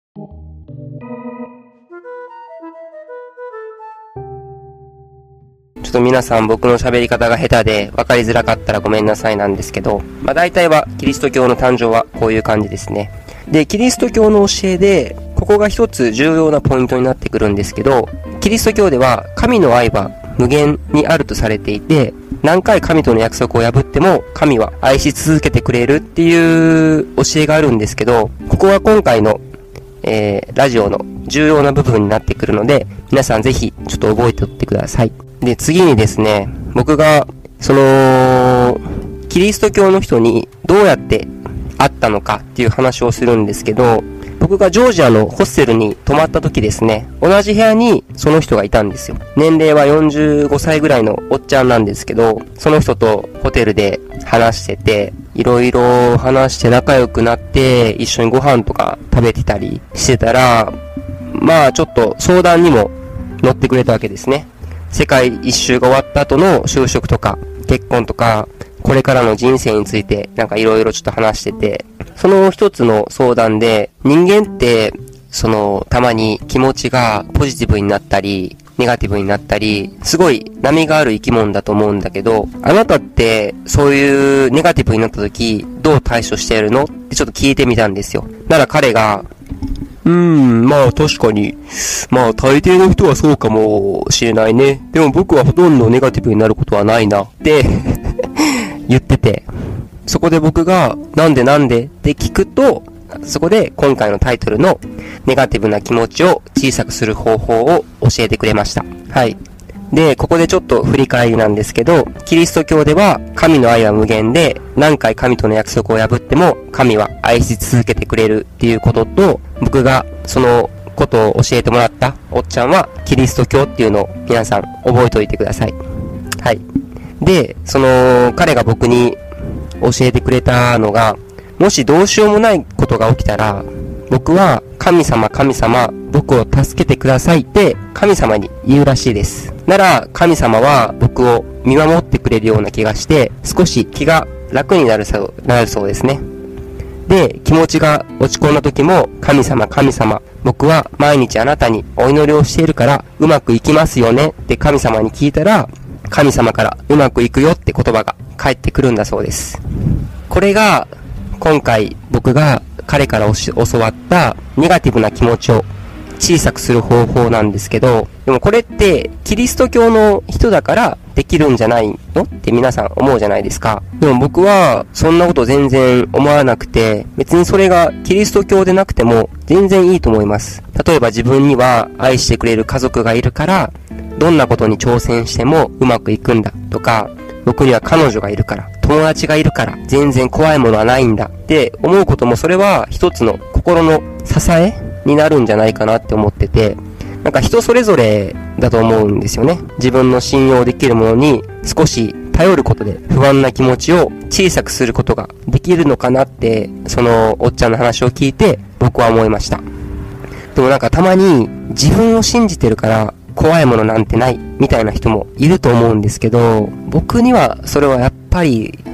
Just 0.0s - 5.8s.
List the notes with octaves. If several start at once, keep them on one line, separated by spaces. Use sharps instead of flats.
D#3 G3 G#3
D#2
B2 D3
A#3 B3 B4 D#5
F4
B4
A#5
E5
E4
E5
D#5
B4
B4
A4
A5
D2 C3 G4 G5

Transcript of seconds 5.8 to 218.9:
ちょっと皆さん僕の喋り方が下手で分かりづらかったらごめんなさいなんですけど、まあ大体はキリスト教の誕生はこういう感じですね。で、キリスト教の教えで、ここが一つ重要なポイントになってくるんですけど、キリスト教では神の愛は無限にあるとされていて、何回神との約束を破っても神は愛し続けてくれるっていう教えがあるんですけど、ここは今回の、えー、ラジオの重要な部分になってくるので、皆さんぜひちょっと覚えておってください。で、次にですね、僕が、その、キリスト教の人にどうやって会ったのかっていう話をするんですけど、僕がジョージアのホステルに泊まった時ですね、同じ部屋にその人がいたんですよ。年齢は45歳ぐらいのおっちゃんなんですけど、その人とホテルで話してて、いろいろ話して仲良くなって、一緒にご飯とか食べてたりしてたら、まあちょっと相談にも乗ってくれたわけですね。世界一周が終わった後の就職とか、結婚とか、これからの人生についてなんかいろいろちょっと話してて、その一つの相談で、人間って、その、たまに気持ちがポジティブになったり、ネガティブになったり、すごい波がある生き物だと思うんだけど、あなたってそういうネガティブになった時、どう対処してるの？ってちょっと聞いてみたんですよ。なら彼が、うーん、まあ確かに。まあ大抵の人はそうかもしれないね。でも僕はほとんどネガティブになることはないな。って言ってて。そこで僕が、なんでなんで？って聞くと、そこで今回のタイトルのネガティブな気持ちを小さくする方法を教えてくれました。はい。で、ここでちょっと振り返りなんですけど、キリスト教では神の愛は無限で、何回神との約束を破っても神は愛し続けてくれるっていうことと、僕がそのことを教えてもらったおっちゃんはキリスト教っていうのを皆さん覚えておいてください。はい。で、その彼が僕に教えてくれたのが、もしどうしようもないことが起きたら、僕は神様神様僕を助けてくださいって神様に言うらしいです。なら神様は僕を見守ってくれるような気がして少し気が楽になるそうなるそうですね。で、気持ちが落ち込んだ時も神様神様僕は毎日あなたにお祈りをしているからうまくいきますよねって神様に聞いたら神様からうまくいくよって言葉が返ってくるんだそうです。これが今回僕が彼から教わったネガティブな気持ちを小さくする方法なんですけど、でもこれってキリスト教の人だからできるんじゃないの？って皆さん思うじゃないですか。でも僕はそんなこと全然思わなくて、別にそれがキリスト教でなくても全然いいと思います。例えば自分には愛してくれる家族がいるから、どんなことに挑戦してもうまくいくんだとか、僕には彼女がいるから、友達がいるから、全然怖いものはないんだって思うこともそれは一つの心の支えになるんじゃないかなって思ってて、なんか人それぞれだと思うんですよね。自分の信用できるものに少し頼ることで不安な気持ちを小さくすることができるのかなって、そのおっちゃんの話を聞いて僕は思いました。でもなんかたまに自分を信じてるから怖いものなんてないみたいな人もいると思うんですけど、僕にはそれはやっぱり